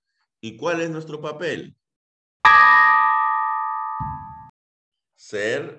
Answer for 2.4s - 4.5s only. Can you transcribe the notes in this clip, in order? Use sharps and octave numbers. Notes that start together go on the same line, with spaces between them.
A5 B5 D6 D#6 G#6 A#6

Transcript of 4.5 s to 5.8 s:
Ser